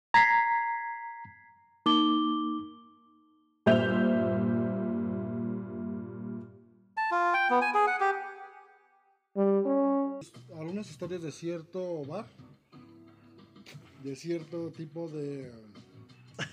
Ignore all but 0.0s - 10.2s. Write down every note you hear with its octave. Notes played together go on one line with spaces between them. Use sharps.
A#5 G#6 B6 C7
A#3 D#4 D6 G7
G2 A#2 C5 E5 G6 F7
A5
F4
G5
B3
G#5
G#4
F#5
G4
G3
C#4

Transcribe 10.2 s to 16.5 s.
algunas historias de cierto bar, de cierto tipo de.